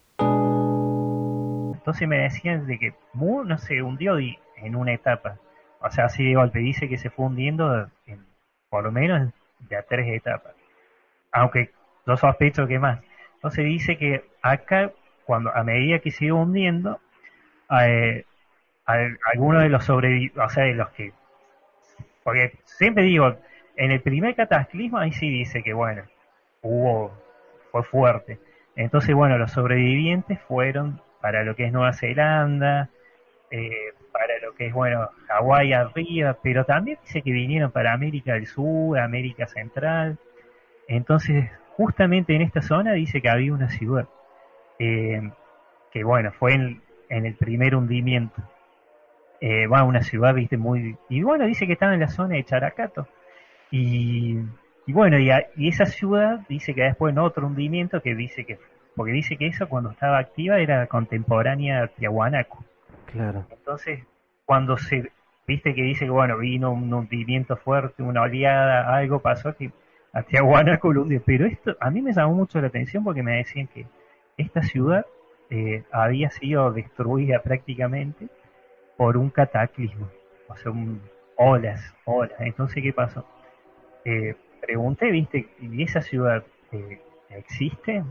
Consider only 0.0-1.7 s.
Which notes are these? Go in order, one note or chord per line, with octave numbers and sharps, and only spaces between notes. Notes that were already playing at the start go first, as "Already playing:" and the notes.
B2 G#3 D4 G#4 B4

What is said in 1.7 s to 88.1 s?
Entonces me decían de que Mu no se hundió en una etapa. O sea, así de golpe. Dice que se fue hundiendo en, por lo menos de a tres etapas. Aunque no sospecho que más. Entonces dice que acá, cuando a medida que se iba hundiendo, eh, algunos de los sobrevivientes, o sea, de los que... Porque siempre digo, en el primer cataclismo ahí sí dice que, bueno, hubo, fue fuerte. Entonces, bueno, los sobrevivientes fueron para lo que es Nueva Zelanda, eh, para lo que es, bueno, Hawái arriba, pero también dice que vinieron para América del Sur, América Central. Entonces, justamente en esta zona dice que había una ciudad, eh, que bueno, fue en, en el primer hundimiento eh, va a una ciudad, viste, muy... Y bueno, dice que estaba en la zona de Characato. Y, bueno, y, esa ciudad dice que después en otro hundimiento que dice que... Porque dice que eso cuando estaba activa era contemporánea a Tiahuanaco. Claro. Entonces, cuando se... Viste que dice que, bueno, vino un hundimiento fuerte, una oleada, algo pasó que a Tiahuanaco pero esto a mí me llamó mucho la atención porque me decían que esta ciudad eh, había sido destruida prácticamente por un cataclismo, o sea, un, olas, olas. Entonces, ¿qué pasó? Eh, pregunté, viste, ¿y esa ciudad eh, existe?